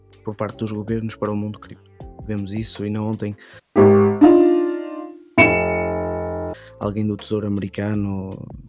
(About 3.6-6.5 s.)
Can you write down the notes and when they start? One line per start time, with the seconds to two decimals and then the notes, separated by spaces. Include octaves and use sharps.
3.76 G#1 G4
4.21 D4 D#4 F4
5.38 F1 C#7 E7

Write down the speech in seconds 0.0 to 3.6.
por parte dos governos para o mundo cripto vemos isso. E não ontem